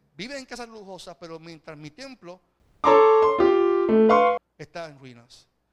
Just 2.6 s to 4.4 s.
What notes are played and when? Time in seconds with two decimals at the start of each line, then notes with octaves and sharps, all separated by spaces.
2.84 A4 C#5 A5 A#5 C6 D6
3.22 C6
3.38 F4 G4
3.89 A3
4.09 B4 F5 C6 C#6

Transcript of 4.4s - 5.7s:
está en ruinas.